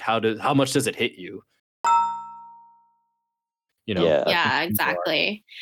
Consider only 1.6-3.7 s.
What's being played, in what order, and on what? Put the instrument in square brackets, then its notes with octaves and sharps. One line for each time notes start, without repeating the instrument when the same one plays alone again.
[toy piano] A#5 E6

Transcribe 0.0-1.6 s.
how does how much does it hit you?